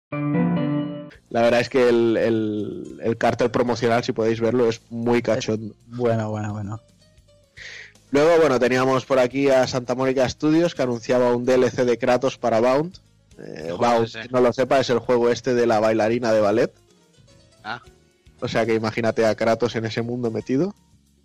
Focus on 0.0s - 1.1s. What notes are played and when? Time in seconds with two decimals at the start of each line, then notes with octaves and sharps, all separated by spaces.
0.12 D3 D5
0.34 F3 B4
0.39 B3
0.56 D3 D5